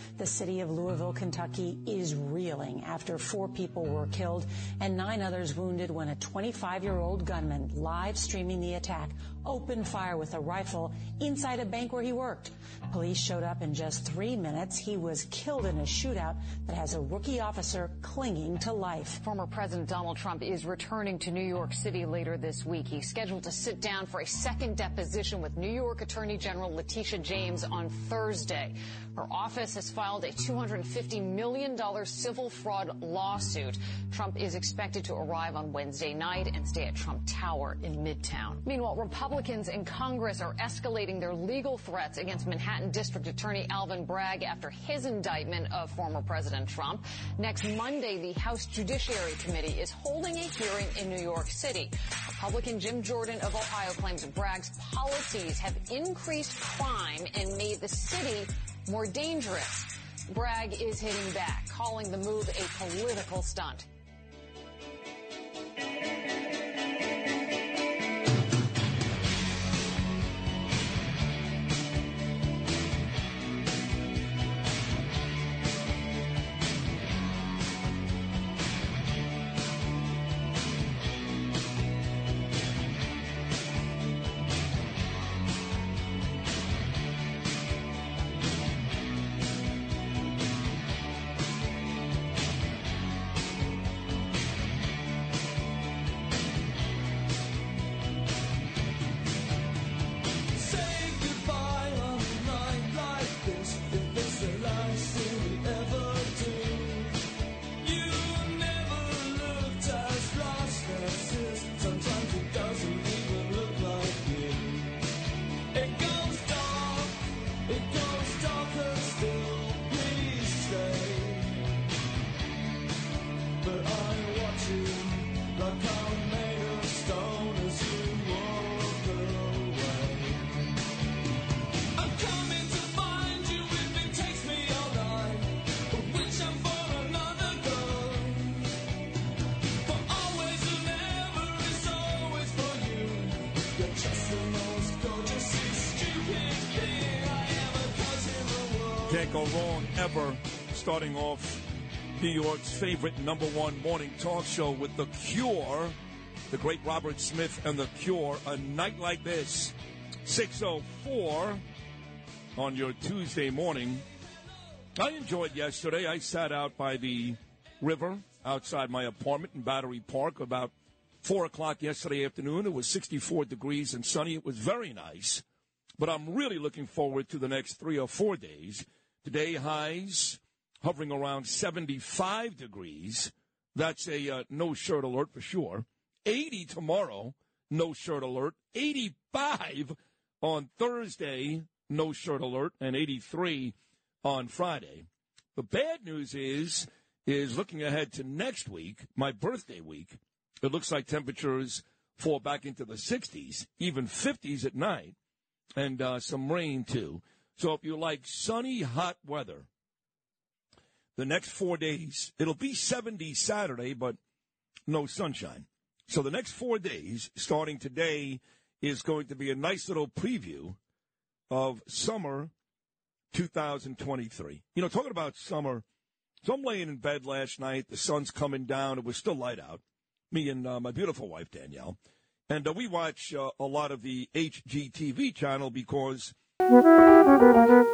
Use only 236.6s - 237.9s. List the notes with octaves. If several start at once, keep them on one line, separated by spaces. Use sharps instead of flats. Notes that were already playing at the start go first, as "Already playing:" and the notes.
Already playing: F#4
B3
E4
F#4
G4
C#4 G4
B3 A#4
A#3 A#4
B3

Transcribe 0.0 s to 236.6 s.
The city of Louisville, Kentucky is reeling after four people were killed and nine others wounded when a 25 year old gunman live streaming the attack opened fire with a rifle inside a bank where he worked. Police showed up in just three minutes. He was killed in a shootout that has a rookie officer clinging to life. Former President Donald Trump is returning to New York City later this week. He's scheduled to sit down for a second deposition with New York Attorney General Letitia James on Thursday. Her office has filed a $250 million civil fraud lawsuit. Trump is expected to arrive on Wednesday night and stay at Trump Tower in Midtown. Meanwhile, Republicans in Congress are escalating their legal threats against Manhattan District Attorney Alvin Bragg after his indictment of former President Trump. Next Monday, the House Judiciary Committee is holding a hearing in New York City. Republican Jim Jordan of Ohio claims Bragg's policies have increased crime and made the city more dangerous. Bragg is hitting back, calling the move a political stunt. New York's favorite number one morning talk show with The Cure, the great Robert Smith and The Cure. A night like this, 604 on your Tuesday morning. I enjoyed yesterday. I sat out by the river outside my apartment in Battery Park about 4 o'clock yesterday afternoon. It was 64 degrees and sunny. It was very nice. But I'm really looking forward to the next three or four days. Today, highs hovering around 75 degrees. That's a uh, no shirt alert for sure. 80 tomorrow, no shirt alert. 85 on Thursday, no shirt alert, and 83 on Friday. The bad news is, is looking ahead to next week, my birthday week. It looks like temperatures fall back into the 60s, even 50s at night, and uh, some rain too. So if you like sunny, hot weather, the next four days, it'll be 70 Saturday, but no sunshine. So the next four days, starting today, is going to be a nice little preview of summer 2023. You know, talking about summer, so I'm laying in bed last night. The sun's coming down. It was still light out. Me and uh, my beautiful wife, Danielle. And uh, we watch uh, a lot of the HGTV channel because